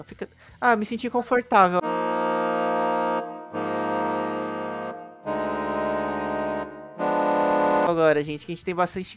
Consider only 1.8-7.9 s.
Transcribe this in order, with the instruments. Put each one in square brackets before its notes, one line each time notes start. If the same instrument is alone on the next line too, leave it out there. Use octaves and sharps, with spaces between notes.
[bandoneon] F3 A#3 D#4
G#2 F3 A#3 D#4
D2 D3 G#3 D#4
F3 G#3 B3 D4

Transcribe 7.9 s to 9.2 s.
agora, gente. Que a gente tem bastante